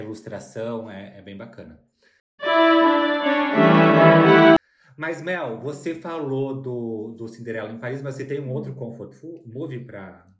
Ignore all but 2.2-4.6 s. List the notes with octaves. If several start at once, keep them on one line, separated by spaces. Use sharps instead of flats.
E4 D5
D4 D5
C#4 D4 C#5
E3 G3 A3 C#4 D4 E5
D#3 E3 G3 C#4 E4
A3 E4 G4 F#5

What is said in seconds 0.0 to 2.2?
ilustração, é, é bem bacana.